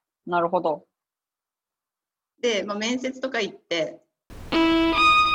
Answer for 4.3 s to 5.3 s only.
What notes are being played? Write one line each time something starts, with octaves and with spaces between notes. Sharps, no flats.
E4
D#6